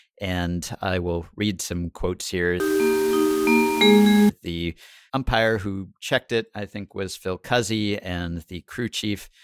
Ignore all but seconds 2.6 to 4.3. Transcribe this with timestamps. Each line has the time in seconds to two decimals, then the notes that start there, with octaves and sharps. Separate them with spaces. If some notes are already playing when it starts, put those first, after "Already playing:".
Already playing: D#4 G4
2.80 A#3
3.13 D#4
3.47 A#3
3.81 G#3 G#4
4.06 G#4